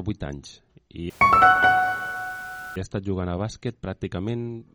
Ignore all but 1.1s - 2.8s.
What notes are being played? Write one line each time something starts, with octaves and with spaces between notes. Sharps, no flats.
C#6 C#7
E6
F#5 F#6
F#5 F#6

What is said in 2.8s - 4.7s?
he estat jugant a bàsquet pràcticament